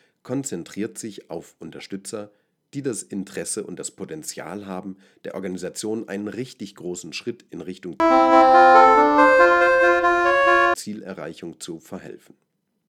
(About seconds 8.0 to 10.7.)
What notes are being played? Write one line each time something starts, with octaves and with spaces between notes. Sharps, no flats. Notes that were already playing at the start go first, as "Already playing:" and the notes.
Already playing: E4
C4
C4
F4
A4
D4
C5
F4
C5
F4
F4
C#5
F4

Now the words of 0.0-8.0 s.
konzentriert sich auf Unterstützer, die das Interesse und das Potenzial haben, der Organisation einen richtig großen Schritt in Richtung